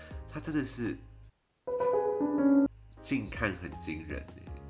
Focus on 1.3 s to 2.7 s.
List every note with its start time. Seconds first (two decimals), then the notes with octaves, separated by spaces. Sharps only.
1.67 B4
1.80 B4
1.93 G#4
2.20 D4
2.38 C#4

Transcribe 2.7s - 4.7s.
近看很惊人哎，